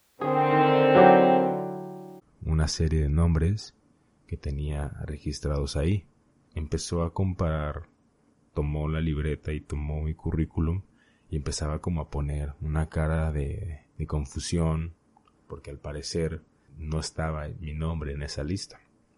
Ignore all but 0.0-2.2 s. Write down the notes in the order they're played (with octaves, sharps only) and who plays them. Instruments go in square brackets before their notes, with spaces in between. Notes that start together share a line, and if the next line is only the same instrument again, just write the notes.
[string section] D3 [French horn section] C4 A#4 [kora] G#4
[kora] D#3
F#3 E4 G4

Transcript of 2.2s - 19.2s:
una serie de nombres que tenía registrados ahí empezó a comparar, tomó la libreta y tomó mi currículum y empezaba como a poner una cara de, de confusión porque al parecer no estaba mi nombre en esa lista.